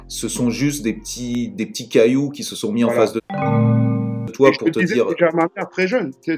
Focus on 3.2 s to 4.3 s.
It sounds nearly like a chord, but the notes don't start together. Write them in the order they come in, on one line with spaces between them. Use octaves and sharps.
G3 D3 C4 A#2 A3